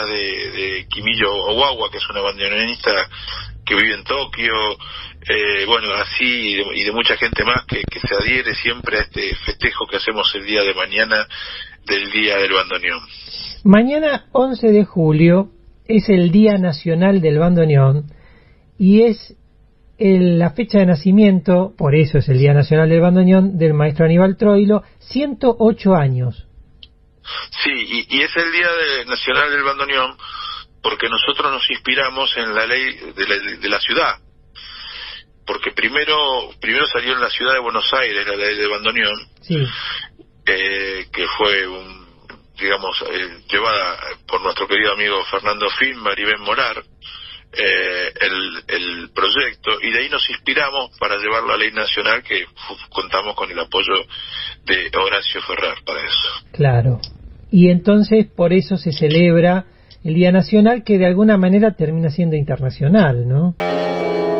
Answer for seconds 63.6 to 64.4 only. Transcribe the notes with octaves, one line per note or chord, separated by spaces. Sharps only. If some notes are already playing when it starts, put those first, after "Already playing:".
Already playing: F2
C#3
C#3
E3
E3